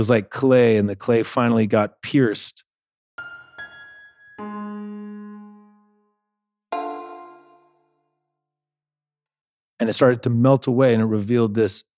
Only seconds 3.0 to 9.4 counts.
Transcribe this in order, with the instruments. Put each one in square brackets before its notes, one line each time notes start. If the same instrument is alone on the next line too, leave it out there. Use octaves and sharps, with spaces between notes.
[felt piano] F6
G#6
G#3
[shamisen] D3 F4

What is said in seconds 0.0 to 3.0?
was like clay and the clay finally got pierced